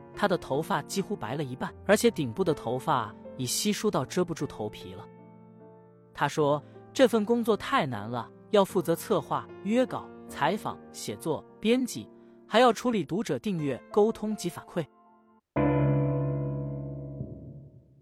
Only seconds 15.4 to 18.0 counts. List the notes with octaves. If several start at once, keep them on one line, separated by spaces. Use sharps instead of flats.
C#2 D4 E4 F4 B4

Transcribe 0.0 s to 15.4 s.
他的头发几乎白了一半，而且顶部的头发已稀疏到遮不住头皮了。他说：“这份工作太难了，要负责策划、约稿、采访、写作、编辑，还要处理读者订阅、沟通及反馈。”